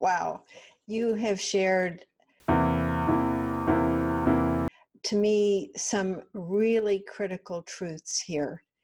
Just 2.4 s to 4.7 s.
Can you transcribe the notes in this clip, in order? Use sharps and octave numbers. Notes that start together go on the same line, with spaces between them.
E2 C3 E3 A#3 E4
E2 C3 E3 A#3 E4
E2 C3 E3 A#3 E4
E2 C3 E3 A#3 E4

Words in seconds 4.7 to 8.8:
to me some really critical truths here